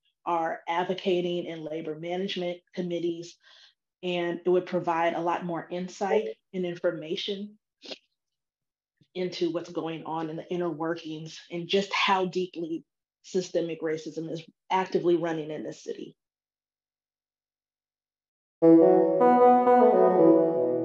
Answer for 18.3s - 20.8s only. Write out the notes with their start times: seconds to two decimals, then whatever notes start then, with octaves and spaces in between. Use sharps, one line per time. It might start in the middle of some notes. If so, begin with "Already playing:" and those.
18.62 E3
18.81 F#3
19.21 B3
19.40 B3
19.66 B3
19.80 A3
19.93 F#3
20.09 F#3
20.18 E3
20.38 E3
20.57 B2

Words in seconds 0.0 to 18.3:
are advocating in labor management committees. And it would provide a lot more insight and information into what's going on in the inner workings and just how deeply systemic racism is actively running in this city.